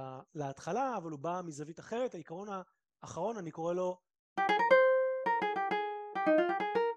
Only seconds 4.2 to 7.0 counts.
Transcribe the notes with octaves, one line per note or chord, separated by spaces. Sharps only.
G4
G#4
A#4
C5
A#4
G#4
G4
G#4
G4
D#4
F4
G4
G#4
A#4